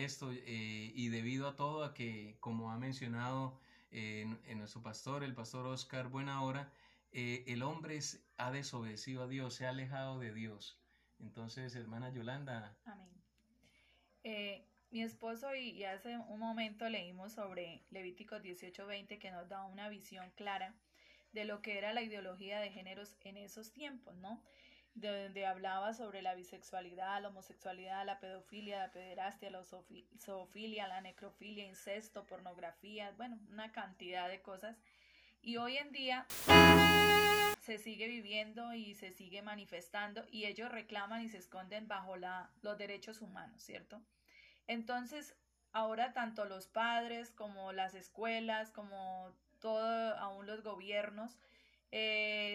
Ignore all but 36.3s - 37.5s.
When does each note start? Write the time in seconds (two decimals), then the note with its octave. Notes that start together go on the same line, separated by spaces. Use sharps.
36.48 F2 C#3 E3 G#4
36.77 G#4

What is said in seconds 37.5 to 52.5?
se sigue viviendo y se sigue manifestando y ellos reclaman y se esconden bajo la, los derechos humanos, ¿cierto? Entonces, ahora tanto los padres como las escuelas, como todo, aún los gobiernos, eh,